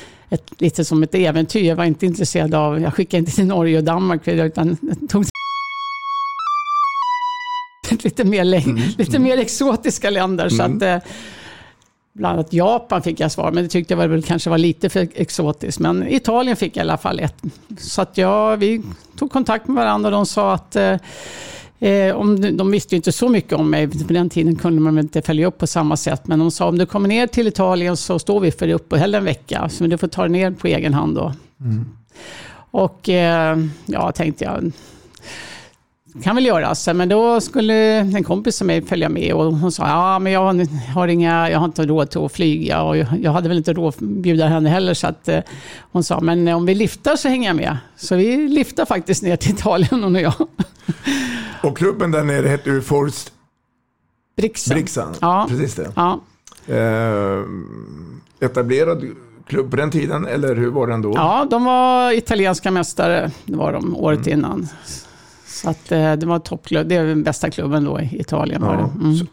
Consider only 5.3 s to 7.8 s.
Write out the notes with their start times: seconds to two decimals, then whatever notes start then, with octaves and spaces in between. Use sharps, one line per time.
5.35 C#6
6.39 E6
6.47 D6
6.65 D6
6.83 C#6
7.02 B5
7.21 B5
7.40 B5